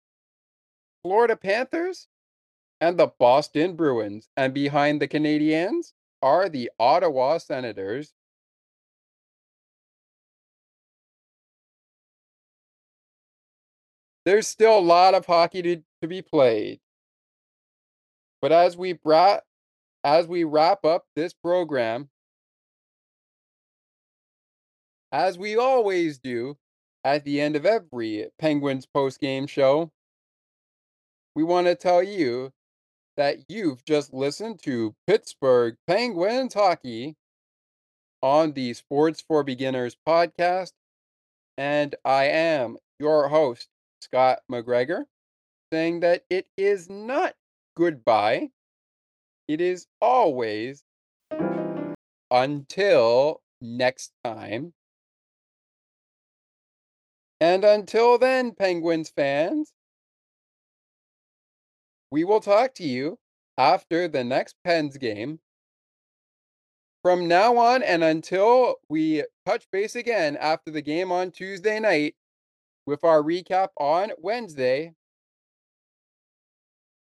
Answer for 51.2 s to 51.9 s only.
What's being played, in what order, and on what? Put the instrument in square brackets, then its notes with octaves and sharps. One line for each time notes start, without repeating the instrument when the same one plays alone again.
[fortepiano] D#4
[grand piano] E3 G3 C4 F4 [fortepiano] E4
[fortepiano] D#4
D4